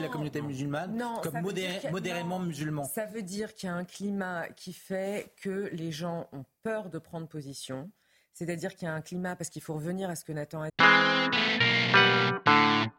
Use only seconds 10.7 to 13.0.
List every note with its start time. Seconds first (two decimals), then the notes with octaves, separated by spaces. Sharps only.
10.80 E3 G#3 C4
11.33 A3 B3
11.60 B1 A#3 A#4
11.94 G3 B4 F#5
12.47 A2 D3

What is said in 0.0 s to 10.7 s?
la communauté musulmane comme modérément musulman. Ça veut dire qu'il y a un climat qui fait que les gens ont peur de prendre position. C'est-à-dire qu'il y a un climat, parce qu'il faut revenir à ce que Nathan a